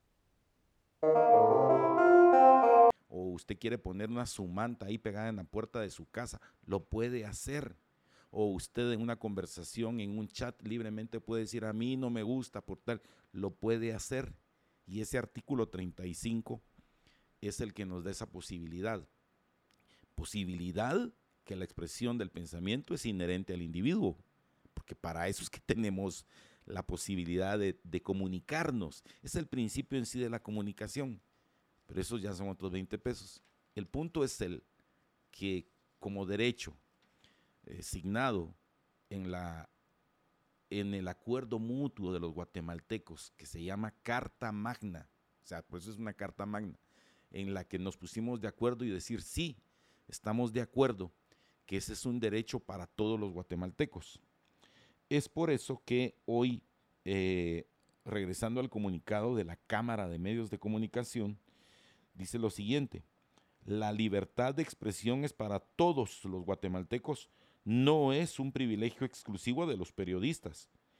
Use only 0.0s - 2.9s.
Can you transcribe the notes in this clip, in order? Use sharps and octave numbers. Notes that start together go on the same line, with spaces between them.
D#3
A#3
A2
C3
E4
F4
C4
A#3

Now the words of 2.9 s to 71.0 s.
o usted quiere poner una sumanta ahí pegada en la puerta de su casa, lo puede hacer. O usted en una conversación, en un chat libremente puede decir, a mí no me gusta por tal, lo puede hacer. Y ese artículo 35 es el que nos da esa posibilidad. Posibilidad que la expresión del pensamiento es inherente al individuo, porque para eso es que tenemos la posibilidad de, comunicarnos. Es el principio en sí de la comunicación, pero esos ya son otros 20 pesos. El punto es el que como derecho eh, signado en, la, en el acuerdo mutuo de los guatemaltecos, que se llama Carta Magna, o sea, pues es una Carta Magna, en la que nos pusimos de acuerdo y decir, sí, estamos de acuerdo que ese es un derecho para todos los guatemaltecos. Es por eso que hoy, eh, regresando al comunicado de la Cámara de Medios de Comunicación, dice lo siguiente, la libertad de expresión es para todos los guatemaltecos, no es un privilegio exclusivo de los periodistas.